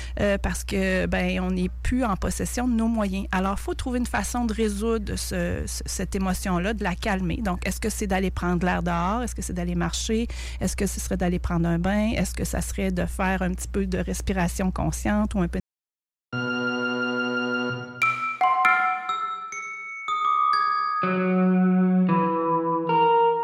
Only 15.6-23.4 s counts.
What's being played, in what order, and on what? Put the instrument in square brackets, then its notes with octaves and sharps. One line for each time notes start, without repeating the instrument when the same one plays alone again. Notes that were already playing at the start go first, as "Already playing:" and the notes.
[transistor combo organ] B2 F6
[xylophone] E6 D7
F#5 C6
E6 F6 A6 C7 D7
[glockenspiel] E6
C#7
D#6
D6
G#6
[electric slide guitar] F#3
E3
A#4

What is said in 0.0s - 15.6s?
euh, parce que ben on n'est plus en possession de nos moyens. Alors, il faut trouver une façon de résoudre ce- ce- cette émotion-là, de la calmer. Donc, est-ce que c'est d'aller prendre l'air dehors? Est-ce que c'est d'aller marcher? Est-ce que ce serait d'aller prendre un bain? Est-ce que ça serait de faire un petit peu de respiration consciente ou un peu